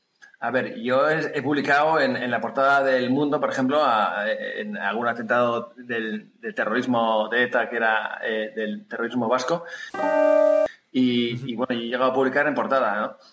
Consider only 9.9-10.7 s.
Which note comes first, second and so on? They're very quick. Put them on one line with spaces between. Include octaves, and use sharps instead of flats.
G4 D#5 D4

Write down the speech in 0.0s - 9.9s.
a ver, yo he, publicado en, la portada del Mundo, por ejemplo, en algún atentado del, terrorismo de ETA, que era eh, del terrorismo vasco,